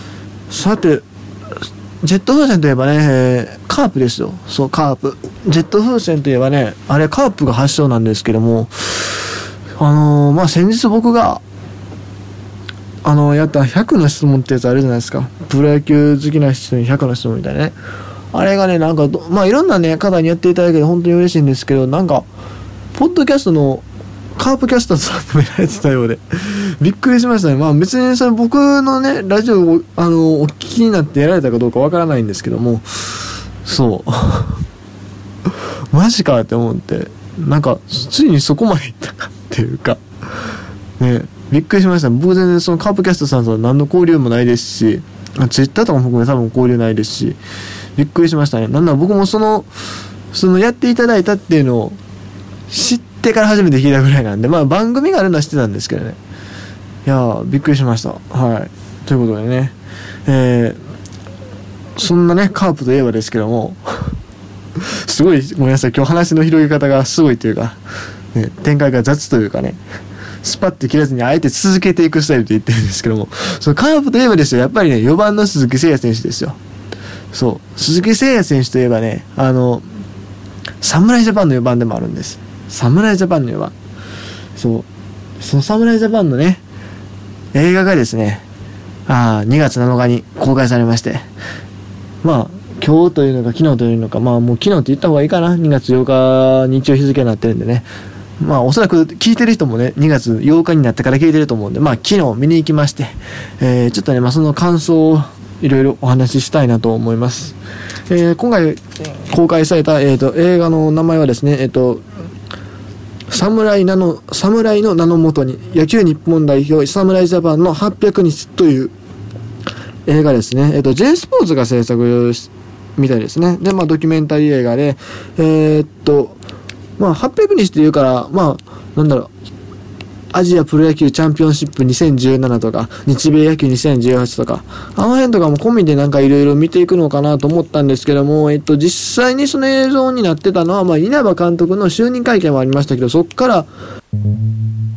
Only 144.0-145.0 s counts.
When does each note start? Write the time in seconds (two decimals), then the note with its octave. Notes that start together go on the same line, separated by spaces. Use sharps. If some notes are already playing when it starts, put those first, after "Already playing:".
144.13 G#2
144.25 G#2
144.34 A2